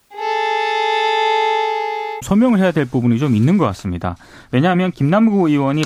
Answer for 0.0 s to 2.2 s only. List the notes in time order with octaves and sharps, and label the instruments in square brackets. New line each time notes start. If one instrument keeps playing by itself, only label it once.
[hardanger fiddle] G#4 A4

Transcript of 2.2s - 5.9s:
소명을 해야 될 부분이 좀 있는 것 같습니다. 왜냐하면 김남국 의원이